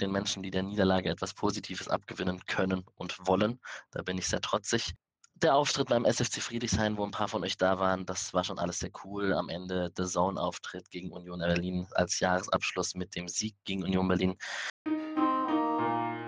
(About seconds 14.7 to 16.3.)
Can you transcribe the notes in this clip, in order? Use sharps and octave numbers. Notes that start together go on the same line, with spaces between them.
D#4
C4 D#4
A#3 D#4
A#2